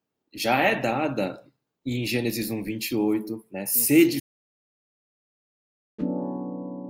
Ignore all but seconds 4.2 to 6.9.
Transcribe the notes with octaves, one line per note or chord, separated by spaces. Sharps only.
F#3 B3 C#4 D4 E4 A4